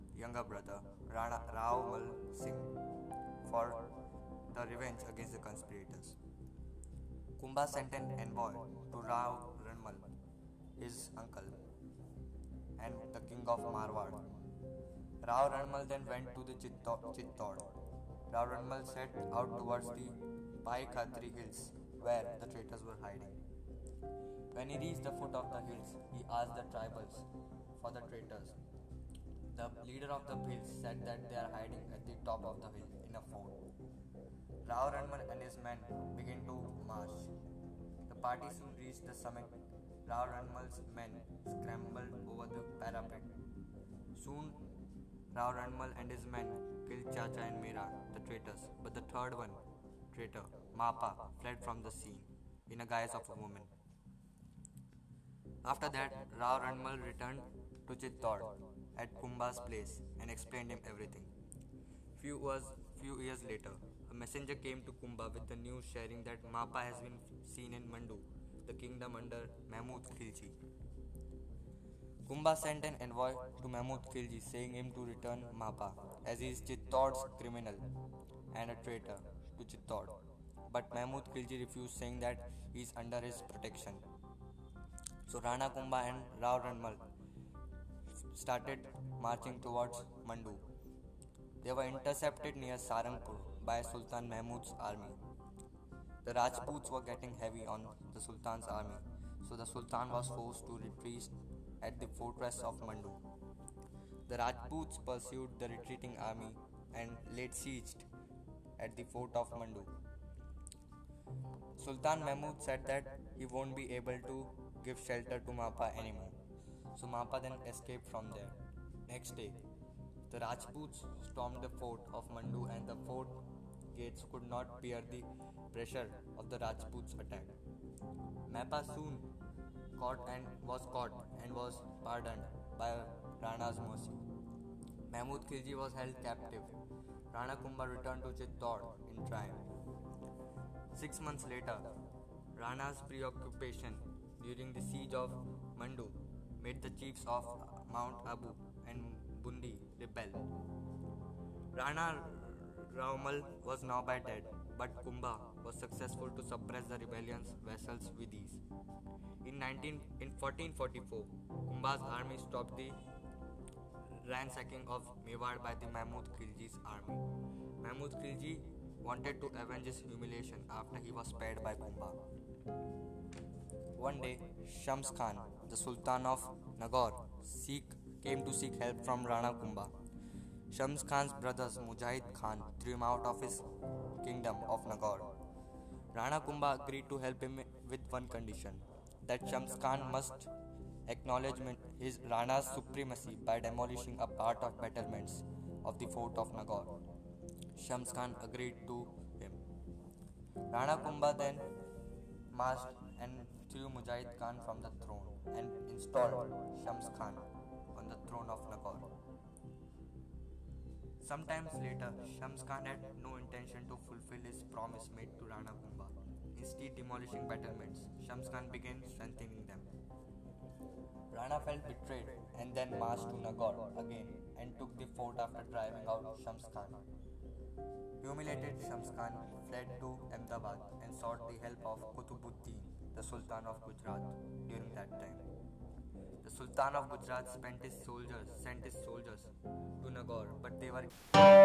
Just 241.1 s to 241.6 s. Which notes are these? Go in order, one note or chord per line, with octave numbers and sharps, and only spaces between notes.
G3